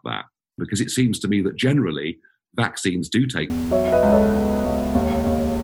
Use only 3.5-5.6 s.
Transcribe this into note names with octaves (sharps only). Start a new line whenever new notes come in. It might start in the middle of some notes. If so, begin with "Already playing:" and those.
Already playing: E2
F#3 C#5 E5
E5
B4 D#5
C#2
D#5
A4 C#5
C#2
C#2
D#2
D#2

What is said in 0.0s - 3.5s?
that because it seems to me that generally vaccines do take